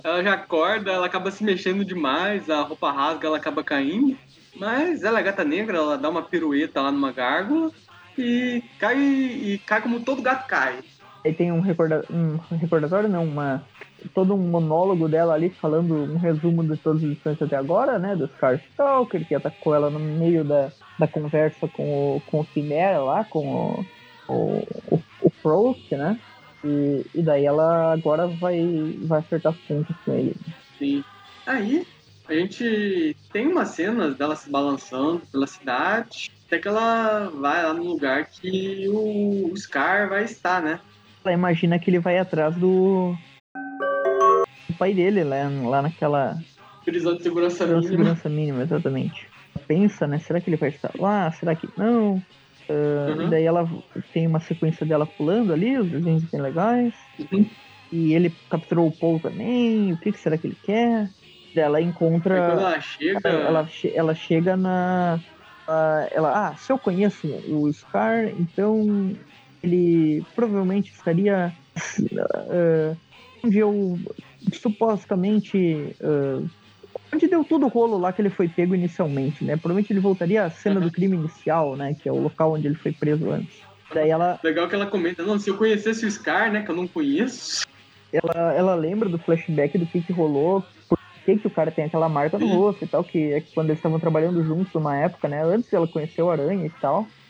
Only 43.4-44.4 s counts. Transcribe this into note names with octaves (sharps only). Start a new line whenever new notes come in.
C#4
G#4 C#5
G4 E5
C#6
A#4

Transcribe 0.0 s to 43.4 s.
Ela já acorda, ela acaba se mexendo demais, a roupa rasga, ela acaba caindo. Mas ela é gata negra, ela dá uma pirueta lá numa gárgula e cai e cai como todo gato cai. Aí tem um, recorda, um recordatório, não, uma todo um monólogo dela ali falando um resumo de todas as lições até agora, né? Do Scar Stalker, que atacou ela no meio da, da conversa com o, com o Chimera lá, com o, o, o, o Prost, né? E, e daí ela agora vai, vai acertar as pontas com ele. Sim. Aí a gente tem umas cenas dela se balançando pela cidade, até que ela vai lá no lugar que o Scar vai estar, né? Ela imagina que ele vai atrás do,